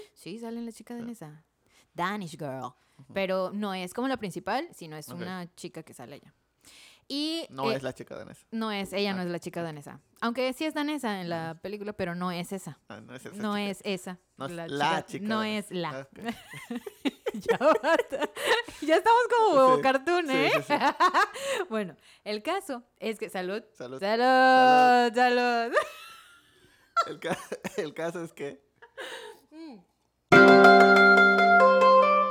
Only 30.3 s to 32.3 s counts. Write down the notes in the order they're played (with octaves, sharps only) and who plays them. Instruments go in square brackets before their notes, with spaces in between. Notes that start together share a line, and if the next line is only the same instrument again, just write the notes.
[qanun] G3 C4 G4 [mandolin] F5
[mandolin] F5
F5
F5
F5
F5
F5
C5
C5
D5